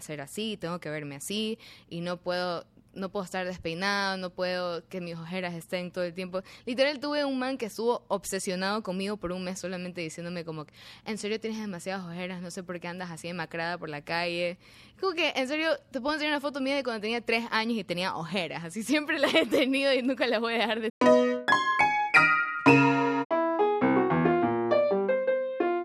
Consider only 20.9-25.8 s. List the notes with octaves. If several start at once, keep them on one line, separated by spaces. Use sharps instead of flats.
B3 D#5
C6 G#6
G#5 C#7
D#6 F6 A#6 B6 D7 D#7
C#3 A#4 D#7 E7
E4
G#4
C2
F#4
E2
F4
A#2
D5
G3
C5
C5
F4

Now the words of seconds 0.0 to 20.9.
hacer así tengo que verme así y no puedo no puedo estar despeinado, no puedo que mis ojeras estén todo el tiempo. Literal tuve un man que estuvo obsesionado conmigo por un mes solamente diciéndome como, en serio tienes demasiadas ojeras, no sé por qué andas así demacrada por la calle. Como que, en serio, te puedo enseñar una foto mía de cuando tenía tres años y tenía ojeras, así siempre las he tenido y nunca las voy a dejar de